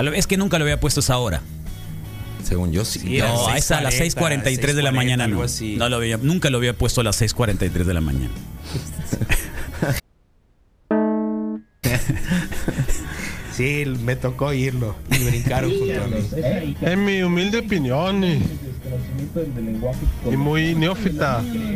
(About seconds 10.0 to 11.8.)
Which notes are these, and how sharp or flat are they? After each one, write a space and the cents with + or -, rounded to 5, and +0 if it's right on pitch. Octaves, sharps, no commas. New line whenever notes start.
A3 -20 D#4 +0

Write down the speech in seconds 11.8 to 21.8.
Sí, me tocó oírlo y brincaron junto a mí. En mi humilde opinión y, y muy neófita,